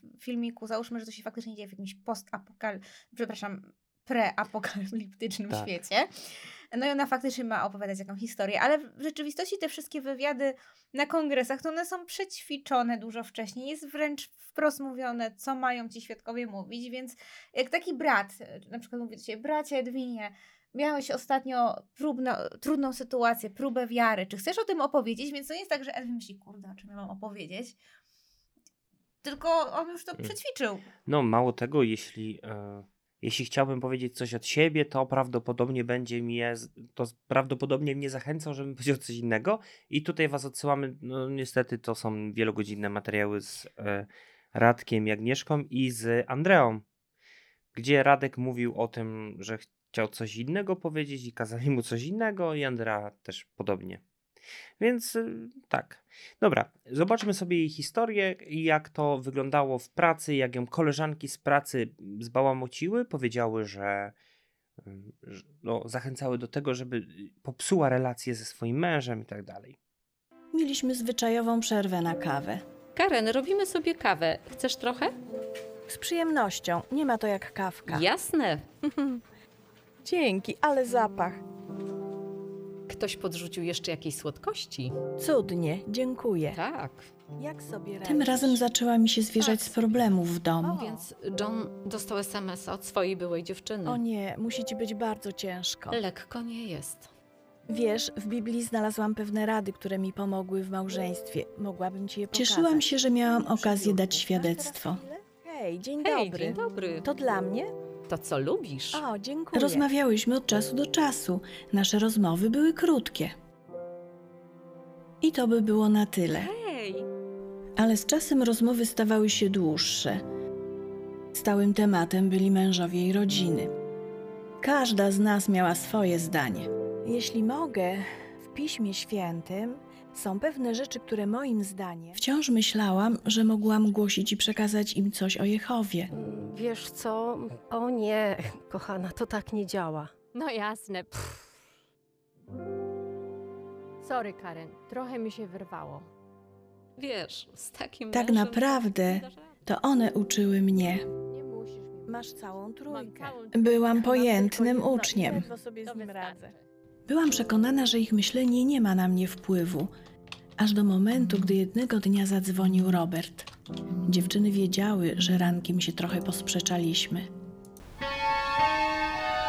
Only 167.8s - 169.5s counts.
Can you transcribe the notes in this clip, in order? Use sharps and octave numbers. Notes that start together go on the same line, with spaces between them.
C#4 A5 C#6
D#4
F#5 A5